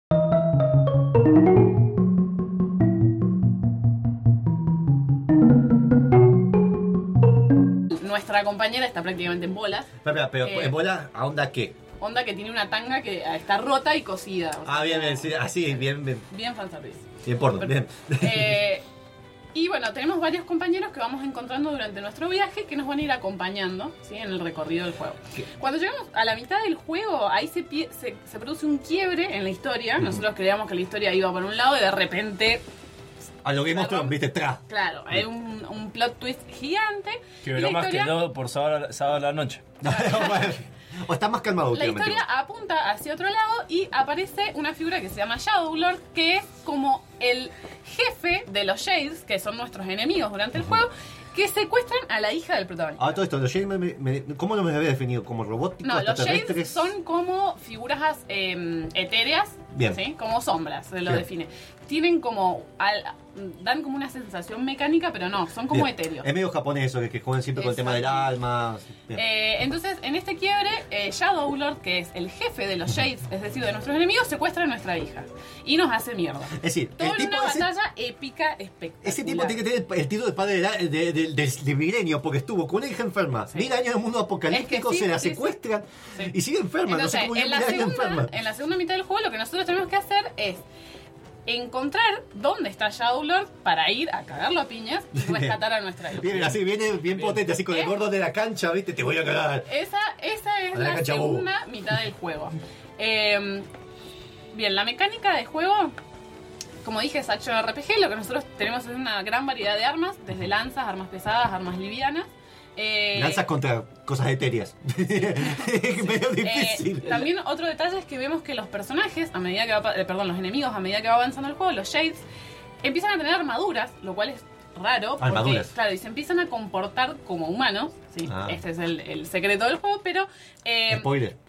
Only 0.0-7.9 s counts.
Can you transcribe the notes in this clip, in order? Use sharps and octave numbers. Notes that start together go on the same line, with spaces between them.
E3 D#5
E3 E5
C#3
D#5
C#3
C#5
C#3
A#2 A#4
D#4
F#3 E4
F#4
A#2 G#4
A#2
F#3
F#3
F#3
F#3
A#2 E4
A#2
F#3
A#2
A#2
A#2
A#2
A#2
E3
E3
C#3
C#3
E3 D#4
A#3
C#3 B3
E3 A#3
C#3 B3
B2 F#4
F#3
F#3 G#4
F#3
F#3
B2
A#4
B2
C#4
F#3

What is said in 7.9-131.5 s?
Nuestra compañera está prácticamente en bolas. Espera, pero Eh, en bola, ¿a onda qué? onda que tiene una tanga que está rota y cosida. o sea, Ah, bien, bien, sí, así, bien, bien. Bien fanservice. Bien porno, bien. Eh, y bueno, tenemos varios compañeros que vamos encontrando durante nuestro viaje que nos van a ir acompañando ¿sí? en el recorrido del juego. Cuando llegamos a la mitad del juego, ahí se, pie- se, se produce un quiebre en la historia. Nosotros creíamos que la historia iba por un lado y de repente, A lo Game Thrones, viste, tra. claro, hay un, un plot twist gigante. Que y la más que historia- todo por sábado, sábado a la noche. o está más calmado La historia apunta hacia otro lado y aparece una figura que se llama Shadowlord, que es como el jefe de los Shades, que son nuestros enemigos durante el juego, que secuestran a la hija del protagonista. Ah, todo esto, los Shades, me- me- me- ¿cómo lo me había definido? ¿Como robóticos, No, los Shades son como figuras eh, etéreas, Bien. ¿sí? como sombras, se lo Bien. define. Tienen como, al- dan como una sensación mecánica, pero no, son como Bien. etéreos. Es medio japonés eso, que, que juegan siempre con el tema del alma. Eh, entonces, en este quiebre, eh, Shadowlord, que es el jefe de los Shades, es decir, de nuestros enemigos, secuestra a nuestra hija y nos hace mierda. es decir, Todo en una ese, batalla épica, espectacular. ese tipo tiene que tener el, el título de padre de, la- de- de- del de milenio, porque estuvo con una hija enferma, Sí. mil años en un mundo apocalíptico, Es que sí, se la secuestran Sí. y sigue enferma. Entonces, no sé cómo en, la segunda, enferma. en la segunda mitad del juego, lo que nosotros tenemos que hacer es encontrar dónde está Shadowlord para ir a cagarlo a piñas y rescatar a nuestra hija. Viene así, viene bien potente, así con el gordo de la cancha, ¿viste? Te voy a cagar. Esa, esa es A la la, cancha bobo. segunda mitad del juego. Eh, bien, la mecánica de juego, como dije, es action RPG. Lo que nosotros tenemos es una gran variedad de armas, desde lanzas, armas pesadas, armas livianas. Eh, Lanzas contra cosas etéreas. es medio Eh, difícil. también otro detalle es que vemos que los personajes, a medida que va, eh, perdón, los enemigos, a medida que va avanzando el juego, los Shades, empiezan a tener armaduras, lo cual es raro. Porque, Armaduras. claro, y se empiezan a comportar como humanos. ¿sí? Ah. Este es el, el secreto del juego, pero... eh, Spoiler.